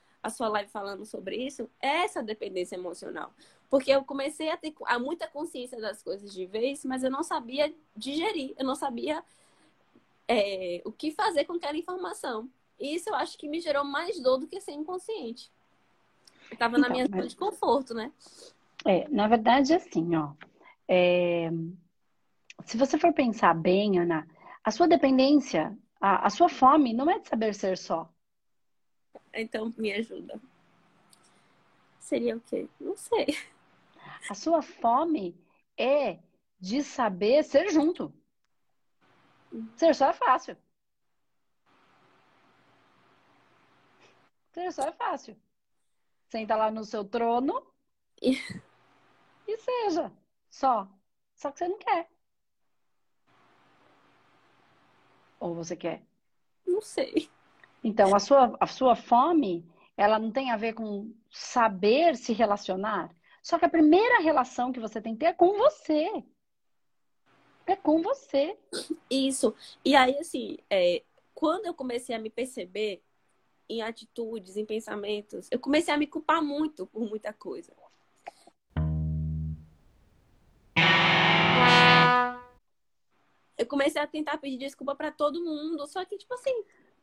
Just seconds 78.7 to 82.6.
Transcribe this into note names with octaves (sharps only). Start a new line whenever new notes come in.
D#2
E3 F#3
B3